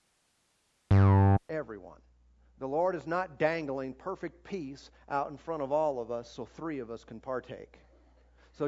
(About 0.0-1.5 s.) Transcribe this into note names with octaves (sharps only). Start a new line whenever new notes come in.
G2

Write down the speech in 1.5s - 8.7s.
everyone. The Lord is not dangling perfect peace out in front of all of us so three of us can partake. So